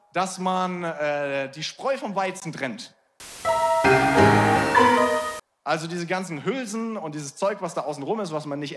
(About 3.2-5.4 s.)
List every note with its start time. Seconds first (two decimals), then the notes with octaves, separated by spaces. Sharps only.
3.45 E5 A#5
3.84 C2 C#3 G4 G5 C7 D#7
4.14 A1 G#3 D#4 G4 A#4 G#5
4.54 D#2
4.75 B3 A#4 B5 C6 A6
4.97 D#5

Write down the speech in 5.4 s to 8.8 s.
Also diese ganzen Hülsen und dieses Zeug, was da außen rum ist, was man nicht